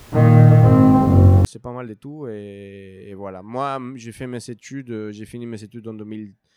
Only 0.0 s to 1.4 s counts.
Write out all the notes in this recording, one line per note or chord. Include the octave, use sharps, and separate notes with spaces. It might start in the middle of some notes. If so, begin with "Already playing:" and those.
A#2 D#3
G#1 C4
F#1